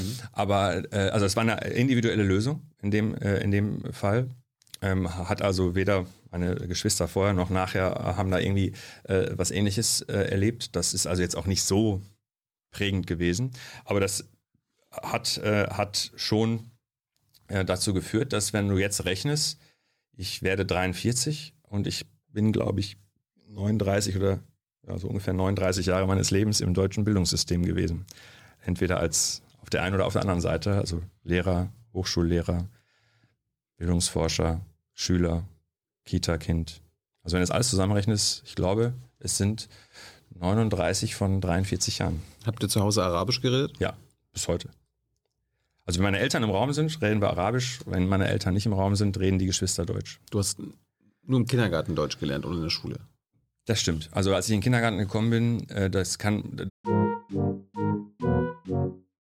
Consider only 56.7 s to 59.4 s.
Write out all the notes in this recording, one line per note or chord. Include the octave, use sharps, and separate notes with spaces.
G#2 F3 G#3 A#4
G2 D3 G3 A#3
G#2 D#3 G#3 A#4
E2 B2 F#3 A#3 B4
F#2 C#3 F#3 A#3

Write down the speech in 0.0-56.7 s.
Aber äh, also es war eine individuelle Lösung in dem, äh, in dem Fall. Ähm, hat also weder meine Geschwister vorher noch nachher äh, haben da irgendwie äh, was ähnliches äh, erlebt. Das ist also jetzt auch nicht so prägend gewesen. Aber das hat, äh, hat schon äh, dazu geführt, dass wenn du jetzt rechnest, ich werde 43 und ich bin, glaube ich, 39 oder so ungefähr 39 Jahre meines Lebens im deutschen Bildungssystem gewesen. Entweder als auf der einen oder auf der anderen Seite, also Lehrer, Hochschullehrer, Bildungsforscher, Schüler, Kita-Kind. Also wenn du das alles zusammenrechnest, ich glaube, es sind 39 von 43 Jahren. Habt ihr zu Hause Arabisch geredet? Ja, Bis heute. Also wenn meine Eltern im Raum sind, reden wir Arabisch. Wenn meine Eltern nicht im Raum sind, reden die Geschwister Deutsch. Du hast nur im Kindergarten Deutsch gelernt oder in der Schule. Das stimmt. Also als ich in den Kindergarten gekommen bin, äh, das kann,